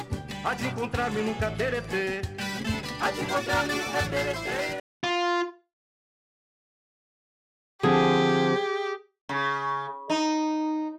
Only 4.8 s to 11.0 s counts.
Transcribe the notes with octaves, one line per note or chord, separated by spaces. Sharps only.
F4
D3 F3 C4 G4 G#4
C#3
D#4